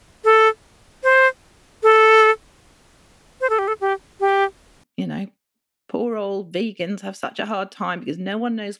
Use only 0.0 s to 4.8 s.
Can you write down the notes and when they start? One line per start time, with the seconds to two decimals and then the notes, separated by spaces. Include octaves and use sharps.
0.24 A4
1.04 C5
1.83 A4
3.41 C5
3.50 A4
3.59 G4
3.68 A4
3.81 G4
4.20 G4